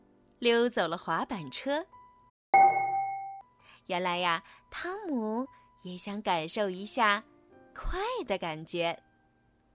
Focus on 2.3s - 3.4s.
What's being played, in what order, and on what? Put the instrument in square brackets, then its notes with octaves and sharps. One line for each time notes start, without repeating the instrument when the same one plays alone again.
[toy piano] G5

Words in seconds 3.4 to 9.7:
原来呀，汤姆也想感受一下快的感觉。